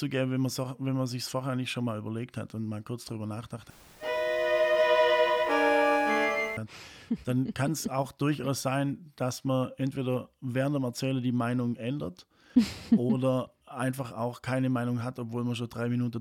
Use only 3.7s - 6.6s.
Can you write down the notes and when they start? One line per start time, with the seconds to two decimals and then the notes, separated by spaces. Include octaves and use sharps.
4.03 F4 B4 D#5
4.76 B4
5.49 D4 A#4 D5 G#5
6.06 A3 C7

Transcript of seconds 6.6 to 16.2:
hat. Dann kann es auch durchaus sein, dass man entweder während dem Erzählen die Meinung ändert oder einfach auch keine Meinung hat, obwohl man schon drei Minuten